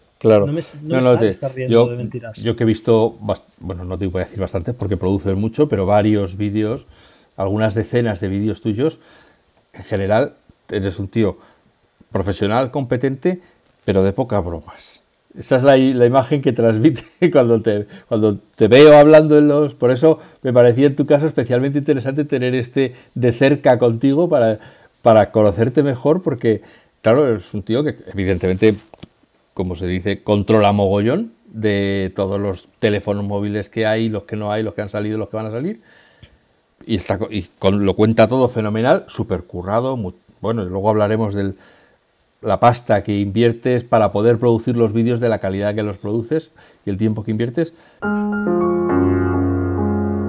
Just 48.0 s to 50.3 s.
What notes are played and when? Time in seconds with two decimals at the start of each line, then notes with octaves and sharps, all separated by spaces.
48.02 G#3 F6
48.32 F6
48.47 F3
48.61 C#6
48.89 F#2
49.34 F#2
49.78 G#3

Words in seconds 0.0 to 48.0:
Claro. No me, sale estar riendo yo, de mentiras. Yo que he visto, bueno, no te voy a decir bastante porque produces mucho, pero varios vídeos, algunas decenas de vídeos tuyos, en general eres un tío profesional, competente, pero de pocas bromas. Esa es la, imagen que transmite cuando te, cuando te veo hablando en los... Por eso me parecía en tu caso especialmente interesante tener este de cerca contigo para, para conocerte mejor, porque, claro, es un tío que evidentemente, como se dice, controla mogollón de todos los teléfonos móviles que hay, los que no hay, los que han salido, los que van a salir. Y, lo cuenta todo fenomenal, súper currado. bueno, luego hablaremos del, la pasta que inviertes para poder producir los vídeos de la calidad que los produces y el tiempo que inviertes,